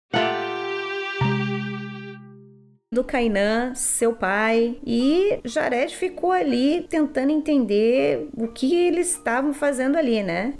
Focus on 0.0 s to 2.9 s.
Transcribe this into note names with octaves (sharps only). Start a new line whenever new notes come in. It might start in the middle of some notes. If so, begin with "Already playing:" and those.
A#2 A3 F4 G4 E5 F#5
C3 G#3 A#5